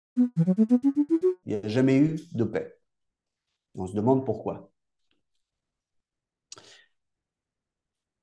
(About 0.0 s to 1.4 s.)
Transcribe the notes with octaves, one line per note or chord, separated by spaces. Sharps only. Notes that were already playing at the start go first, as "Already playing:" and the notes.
B3
E3
F#3
A3
B3
C#4
D4
E4
F#4